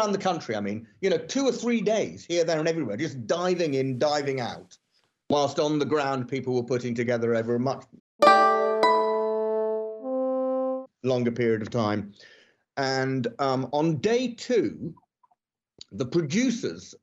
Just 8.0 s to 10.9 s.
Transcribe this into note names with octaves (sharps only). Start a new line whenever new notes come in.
A3 G4 D5
B5
C4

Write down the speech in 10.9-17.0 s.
longer period of time. And um, on day two, the producers